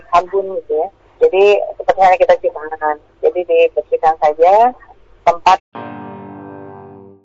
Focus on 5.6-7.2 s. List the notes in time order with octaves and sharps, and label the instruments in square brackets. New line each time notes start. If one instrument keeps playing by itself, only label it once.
[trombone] G2 [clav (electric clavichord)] A#2 [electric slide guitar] D3 G3 B3